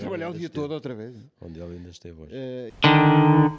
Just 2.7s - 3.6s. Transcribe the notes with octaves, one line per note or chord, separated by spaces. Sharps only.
D3 D#3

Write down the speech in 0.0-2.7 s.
trabalhar o dia esteve, todo outra vez. Onde ele ainda esteve hoje. Uh,